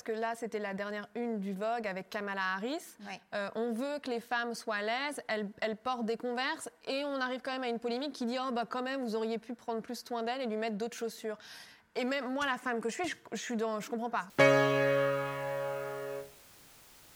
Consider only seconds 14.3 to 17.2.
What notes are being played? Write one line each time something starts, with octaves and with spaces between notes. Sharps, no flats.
C#3 G#4 C#5 D#5 C#7